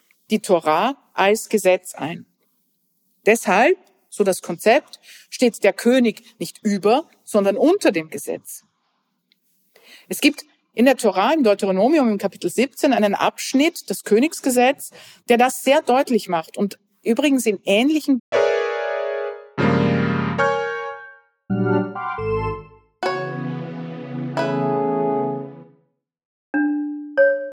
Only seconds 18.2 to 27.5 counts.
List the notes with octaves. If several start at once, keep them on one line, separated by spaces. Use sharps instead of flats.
G#4 A#4 B4 C#5 D5 E5
G2 C#3 F3 G3 G#3 A#3
A#4 C#5 G#5 C#6 F6 G6
A#2 F#3 G3 D4 F#5 F6
F#5 G5 B5 C6 D6 F6
G#1 A4 C6 E7
C#3 E3 B3 F#4 C#5
A3 C#4 E4 G#4 B4
D4
C#5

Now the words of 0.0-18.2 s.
die Torah als Gesetz ein. Deshalb, so das Konzept, steht der König nicht über, sondern unter dem Gesetz. Es gibt in der Torah, im Deuteronomium im Kapitel 17, einen Abschnitt, das Königsgesetz, der das sehr deutlich macht und übrigens in ähnlichen